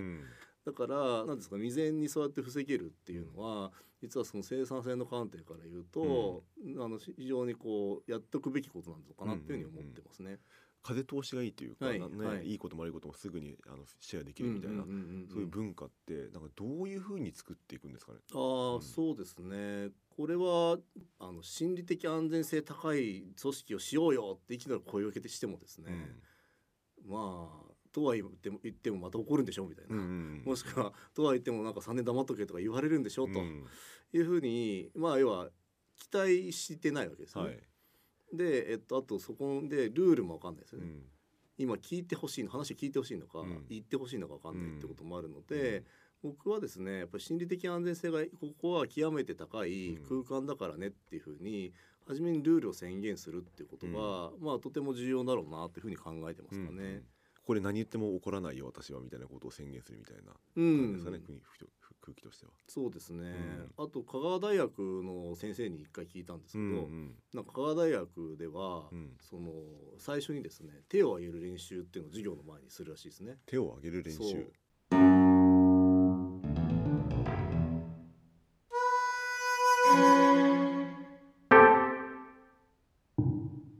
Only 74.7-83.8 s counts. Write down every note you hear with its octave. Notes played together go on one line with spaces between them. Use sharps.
F#2
D2
E2
A1
D3
C#2
A#1
F#1
E1
E2
B4
F3 C#4
C4 G4 A4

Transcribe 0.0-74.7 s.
うん。だからなんですか未然にそうやって防げるっていうのは実はその生産性の観点から言うと、あの非常にこうやっとくべきことなのかなっていうふうに思ってますね。風通しがいいというか、はいなねはい。い、いことも悪いこともすぐにあのシェアできるみたいな、うんうんうんうんそういう文化ってなんかどういうふうに作っていくんですかね？ああ、うん。そうですね。これはあの心理的安全性高い組織をしようよっていきなり声をかけてしてもですね、まあとは言っても言ってもまた怒るんでしょみたいな、うんうんもしくはとは言ってもなんか3年黙っとけとか言われるんでしょ、とうん いうふうにまあ要は期待してないわけですよね。はい、で、えっと、あとそこでルールも分かんないですよね。うん。今聞いてほしいの話を聞いてほしいのか、うん。言ってほしいのか分かんないってこともあるので、僕はですねやっぱり心理的安全性がここは極めて高いうん。空間だからねっていうふうに初めにルールを宣言するっていうことが、まあとても重要だろうなっていうふうに考えてますかうん。ね。これ何言っても怒らないよ私はみたいなことを宣言するみたいなうん。感じですかね、国空気としては。そうですね、うあと香川大学の先生に一回聞いたんですけど、うんうん。なんか香川大学では、うん。その最初にですね手を挙げる練習っていうのを授業の前にするらしいですね。手を挙げる練習。